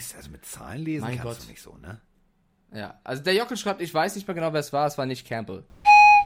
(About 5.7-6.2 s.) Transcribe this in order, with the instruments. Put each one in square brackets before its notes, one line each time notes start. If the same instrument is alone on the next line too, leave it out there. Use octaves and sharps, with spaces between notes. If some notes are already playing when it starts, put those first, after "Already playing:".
[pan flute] G#5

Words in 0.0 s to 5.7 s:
bist also mit Zahlen lesen mein kannst Gott. du nicht so, ne? Ja, also der Jockel schreibt, ich weiß nicht mehr genau, wer es war, es war nicht Campbell.